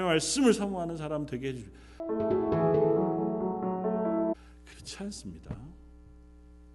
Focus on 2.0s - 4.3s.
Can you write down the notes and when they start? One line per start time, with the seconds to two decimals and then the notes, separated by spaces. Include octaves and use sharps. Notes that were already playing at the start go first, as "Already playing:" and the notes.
Already playing: E4
2.09 A3
2.20 G#4
2.31 E4 F#4
2.52 E3 G#4
2.74 E3 A4
2.96 F#3
3.18 A3
3.40 F#3
3.62 F#3
3.84 A3
4.05 E4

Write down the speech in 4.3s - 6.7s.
그렇지 않습니다.